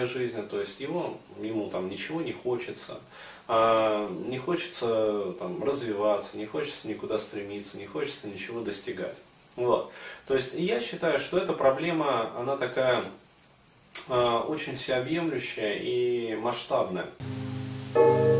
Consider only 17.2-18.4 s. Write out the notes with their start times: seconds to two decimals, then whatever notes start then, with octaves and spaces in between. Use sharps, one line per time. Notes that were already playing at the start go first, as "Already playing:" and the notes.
Already playing: G#2 C3
17.95 G#2 C3 D#4 G4 A#4 D#5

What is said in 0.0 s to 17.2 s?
жизни, то есть его, ему там ничего не хочется, а, не хочется там развиваться, не хочется никуда стремиться, не хочется ничего достигать. Вот. То есть я считаю, что эта проблема, она такая а, очень всеобъемлющая и масштабная